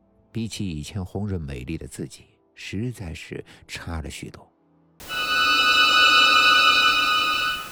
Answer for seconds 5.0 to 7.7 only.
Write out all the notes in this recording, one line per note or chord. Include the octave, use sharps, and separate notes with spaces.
D#6 E6 F#6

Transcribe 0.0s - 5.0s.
比起以前红润美丽的自己，实在是差了许多。